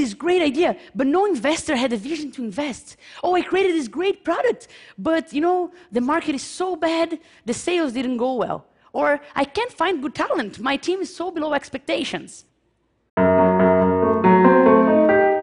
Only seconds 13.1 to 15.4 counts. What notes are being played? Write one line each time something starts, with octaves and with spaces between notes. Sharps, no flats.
F#2
F#3
F#2
F#2
A3
F#3
C4
A3
D#4
G4